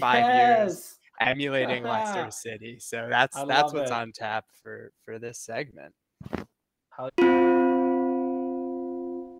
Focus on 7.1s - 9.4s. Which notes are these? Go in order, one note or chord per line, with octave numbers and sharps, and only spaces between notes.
C4 F4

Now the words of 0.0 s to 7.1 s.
five yes. years, emulating Leicester City. So that's I that's what's it. on tap for for this segment. Hell